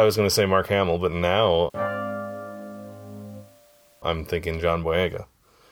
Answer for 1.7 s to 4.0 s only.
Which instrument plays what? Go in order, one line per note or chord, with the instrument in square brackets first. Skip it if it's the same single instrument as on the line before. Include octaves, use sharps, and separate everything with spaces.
[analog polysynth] G#2 C4 [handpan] D5 F5